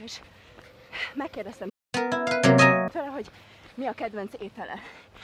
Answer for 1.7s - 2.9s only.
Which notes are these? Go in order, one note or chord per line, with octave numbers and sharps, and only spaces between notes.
B3 A#4
E4
B4 F5
C3 F#3 A#3 A#4
C#5 D#5 E5 G#5 A#5